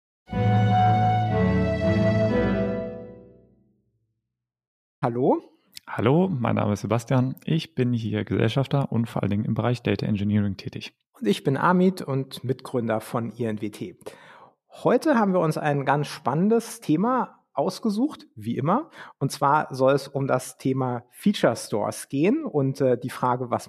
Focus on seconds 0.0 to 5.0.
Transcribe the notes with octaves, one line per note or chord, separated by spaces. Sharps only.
A1 G2 F#3 B3 F#5
A1 A2 E3
E2 D3 F#3 A3 E5
A1 G2 E3 A3
B1 A2 G3 B3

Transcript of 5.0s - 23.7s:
Hallo. Hallo, mein Name ist Sebastian. Ich bin hier Gesellschafter und vor allen Dingen im Bereich Data Engineering tätig. Und ich bin Amit und Mitgründer von INWT. Heute haben wir uns ein ganz spannendes Thema ausgesucht, wie immer. Und zwar soll es um das Thema Feature Stores gehen und äh, die Frage, was